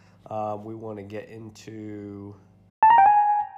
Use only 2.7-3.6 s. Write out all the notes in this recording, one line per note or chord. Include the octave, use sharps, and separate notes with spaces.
A5
A#5
G5
G#5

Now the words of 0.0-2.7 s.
Uh, we want to get into.